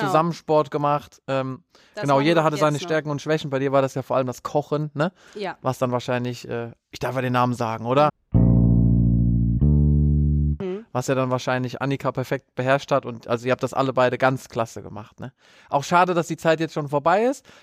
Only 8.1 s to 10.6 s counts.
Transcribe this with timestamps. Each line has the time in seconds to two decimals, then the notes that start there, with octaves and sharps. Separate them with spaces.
8.35 A#1 C3
9.61 D2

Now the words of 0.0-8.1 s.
zusammen Sport gemacht. Ähm, genau, jeder hatte seine Stärken noch. und Schwächen. Bei dir war das ja vor allem das Kochen, ne? Ja. Was dann wahrscheinlich, äh, ich darf ja den Namen sagen, oder?